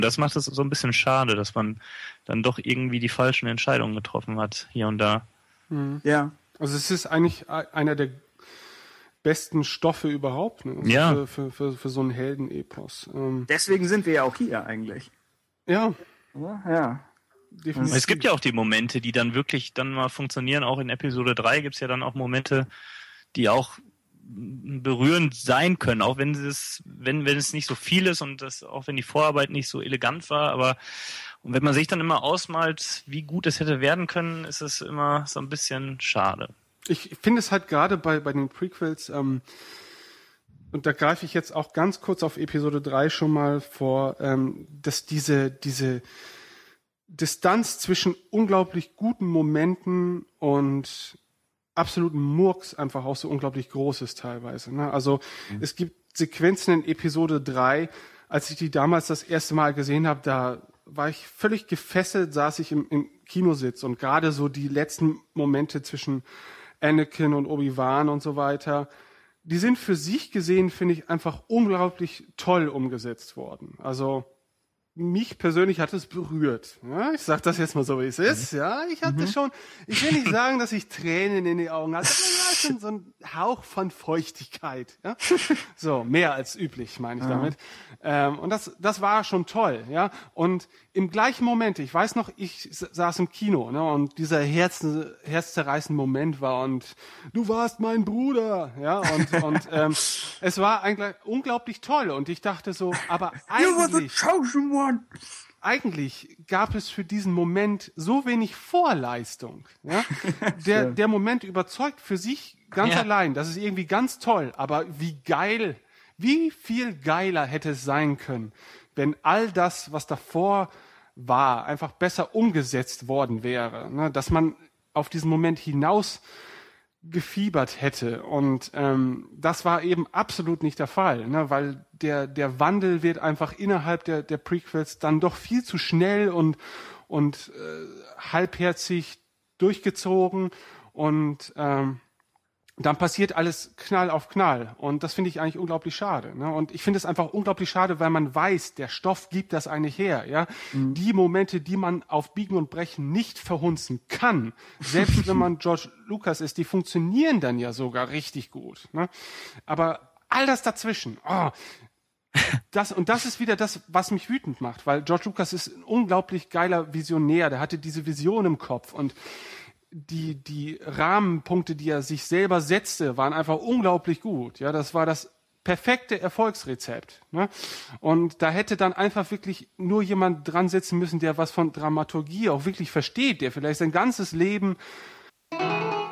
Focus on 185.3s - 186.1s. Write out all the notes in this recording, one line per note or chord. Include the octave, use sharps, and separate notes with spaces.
E4
C#3 E3 G#3 F#4
G#4
A4
G#4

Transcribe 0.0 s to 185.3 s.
Und das macht es so ein bisschen schade, dass man dann doch irgendwie die falschen Entscheidungen getroffen hat, hier und da. Mhm. Ja. Also es ist eigentlich einer der besten Stoffe überhaupt, ne? Also ja. Für, für, für, für so einen Heldenepos. Ähm Deswegen sind wir ja auch hier eigentlich. Ja. Ja. ja. Definitiv. Es gibt ja auch die Momente, die dann wirklich dann mal funktionieren. Auch in Episode 3 gibt's ja dann auch Momente, die auch berührend sein können, auch wenn es, wenn, wenn es nicht so viel ist und das, auch wenn die Vorarbeit nicht so elegant war, aber und wenn man sich dann immer ausmalt, wie gut es hätte werden können, ist es immer so ein bisschen schade. Ich finde es halt gerade bei, bei den Prequels, ähm, und da greife ich jetzt auch ganz kurz auf Episode 3 schon mal vor, ähm, dass diese, diese Distanz zwischen unglaublich guten Momenten und absoluten Murks einfach auch so unglaublich groß ist teilweise. Ne? Also mhm. es gibt Sequenzen in Episode 3, als ich die damals das erste Mal gesehen habe, da war ich völlig gefesselt, saß ich im, im Kinositz und gerade so die letzten Momente zwischen Anakin und Obi-Wan und so weiter, die sind für sich gesehen, finde ich, einfach unglaublich toll umgesetzt worden. Also mich persönlich hat es berührt. Ja, ich sag das jetzt mal so, wie es ist. Ja, ich hatte mhm. schon, ich will nicht sagen, dass ich Tränen in die Augen hatte, aber schon so ein Hauch von Feuchtigkeit. Ja? So, mehr als üblich, meine ich damit. Ähm, und das, das war schon toll. Ja, und im gleichen Moment, ich weiß noch, ich saß im Kino, ne, und dieser Herz, herzzerreißende Moment war und du warst mein Bruder, ja, und, und ähm, es war eigentlich unglaublich toll und ich dachte so, aber eigentlich eigentlich gab es für diesen Moment so wenig Vorleistung. Ja? Der, der Moment überzeugt für sich ganz ja. allein. Das ist irgendwie ganz toll. Aber wie geil, wie viel geiler hätte es sein können, wenn all das, was davor war, einfach besser umgesetzt worden wäre. Ne? Dass man auf diesen Moment hinaus gefiebert hätte. Und ähm, das war eben absolut nicht der Fall, ne? weil der, der Wandel wird einfach innerhalb der, der Prequels dann doch viel zu schnell und, und äh, halbherzig durchgezogen. Und ähm, dann passiert alles Knall auf Knall. Und das finde ich eigentlich unglaublich schade. Ne? Und ich finde es einfach unglaublich schade, weil man weiß, der Stoff gibt das eigentlich her. Ja, mhm. Die Momente, die man auf Biegen und Brechen nicht verhunzen kann, selbst wenn man George Lucas ist, die funktionieren dann ja sogar richtig gut. Ne? Aber all das dazwischen, oh, das, und das ist wieder das, was mich wütend macht, weil George Lucas ist ein unglaublich geiler Visionär, der hatte diese Vision im Kopf und die, die Rahmenpunkte, die er sich selber setzte, waren einfach unglaublich gut. Ja, das war das perfekte Erfolgsrezept. Ne? Und da hätte dann einfach wirklich nur jemand dran sitzen müssen, der was von Dramaturgie auch wirklich versteht, der vielleicht sein ganzes Leben